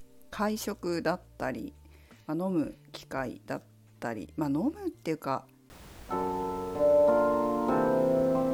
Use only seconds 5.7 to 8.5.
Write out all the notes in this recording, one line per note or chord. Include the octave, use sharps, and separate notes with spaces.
F#2 A4 F#5
D3
A#3 F4 A#4
C3 E3 A4
G4 C5